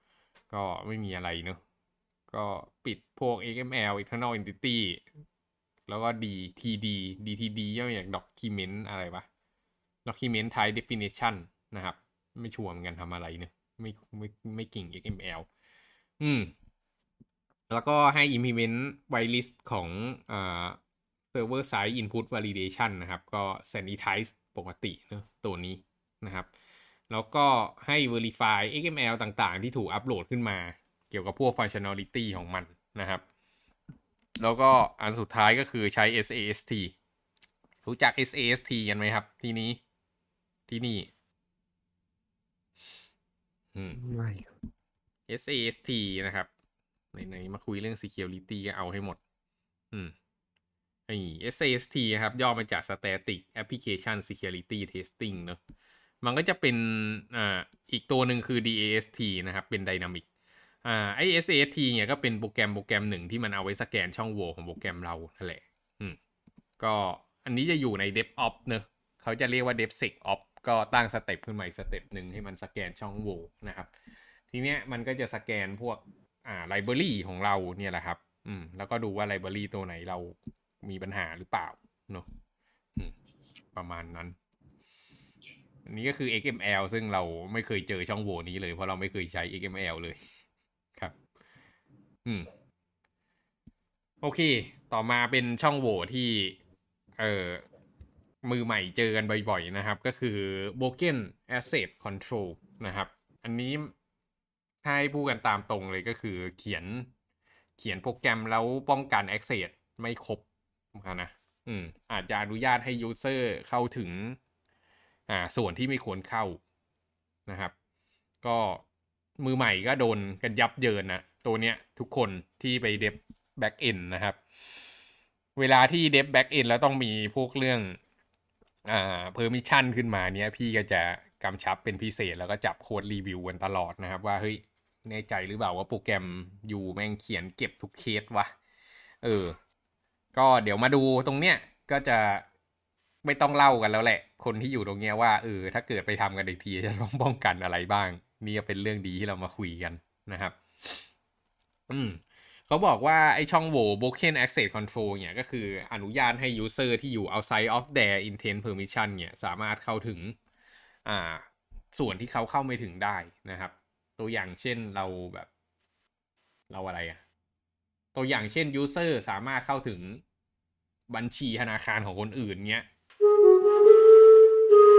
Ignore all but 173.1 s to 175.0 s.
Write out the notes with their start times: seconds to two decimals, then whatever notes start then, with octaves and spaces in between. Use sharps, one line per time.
173.21 G#4
173.42 F#4
173.63 G#4
173.85 A4
174.69 G#4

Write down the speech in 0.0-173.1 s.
ก็ไม่มีอะไรเนอะก็ ปิดพวก XML internal entity แล้วก็ DTD DTD ย่อมาจาก document อะไรวะ document type definition นะครับ ไม่ชัวร์เหมือนกันทำอะไรเนอะไม่ไม่ไม่เก่ง XML อืม แล้วก็ให้ implement whitelist ของ อ่า server side input validation นะครับ ก็ sanitize ปกติเนะตัวนี้ นะครับแล้วก็ ให้ verify XML ต่างๆ ที่ถูกอัปโหลดขึ้นมา เกี่ยวกับพวก functionality ของมัน นะครับ แล้วก็อันสุดท้ายก็คือใช้ SAST รู้จัก SAST กันไหมครับ ที่นี้ ที่นี่อืมไม่ครับ SAST นะครับ ไหนๆมาคุยเรื่อง security ก็เอาให้หมด อืมไอ้ SAST ครับ ย่อมาจาก Static Application Security Testing เนอะ มันก็จะเป็นอ่า อีกตัวหนึ่งคือ DAST นะครับ เป็น Dynamic อ่าไอ SAST เนี่ยก็เป็นโปรแกรมโปรแกรมหนึ่งที่มันเอาไว้สแกนช่องโหว่ของโปรแกรมเรานั่นแหละ อืมก็ อันนี้จะอยู่ใน DevOps เนอะ เขาจะเรียกว่า DevSecOps ก็ตั้ง step ขึ้นมาอีก step หนึ่งให้มันสแกนช่องโหว่นะครับ ทีเนี้ยมันก็จะสแกนพวก อ่า library ของเราเนี่ยแหละครับ อืมแล้วก็ดูว่า library ตัวไหนเรา มีปัญหาหรือเปล่าเนอะประมาณนั้น อันนี้ก็คือ XML ซึ่งเราไม่เคยเจอช่องโหว่นี้เลยเพราะเราไม่เคยใช้ XML เลย อืมโอเคต่อมาเป็นช่องโหว่ที่เอ่อมือใหม่เจอกันบ่อยๆนะครับ ก็คือ Broken Asset Control นะครับอันนี้ถ้าให้พูดกันตามตรงเลยก็คือเขียน เขียนโปรแกรมแล้วป้องกัน Access ไม่ครบนะ อืมอาจจะอนุญาตให้ User เข้าถึง อ่า ส่วนที่ไม่ควรเข้านะครับก็มือใหม่ก็โดนกันยับเยินนะ ตัวเนี้ยทุกคน ที่ไป dev backend นะครับ เวลาที่ dev backend แล้วต้องมีพวกเรื่อง อ่า permission ขึ้นมาเนี้ยพี่ก็จะ กำชับเป็นพิเศษแล้วก็จับ code review กันตลอดนะครับ ว่าเฮ้ย แน่ใจหรือเปล่าว่าโปรแกรมอยู่แม่งเขียนเก็บทุกเคสวะเออก็เดี๋ยวมาดูตรงเนี้ยก็จะไม่ต้องเล่ากันแล้วแหละ คนที่อยู่ตรงเนี้ยว่าเออถ้าเกิดไปทำกันอีกทีจะต้องป้องกันอะไรบ้างนี่เป็นเรื่องดีที่เรามาคุยกันนะครับอืม เขาบอกว่าไอช่องโหว่ broken access control เนี่ยก็คืออนุญาตให้ user ที่อยู่ outside of their intent permission เนี่ยสามารถเข้าถึง อ่าส่วนที่เขาเข้าไม่ถึงได้นะครับตัวอย่างเช่นเราแบบเราอะไรอะ ตัวอย่างเช่น user สามารถเข้าถึง บัญชีธนาคารของคนอื่นเนี้ย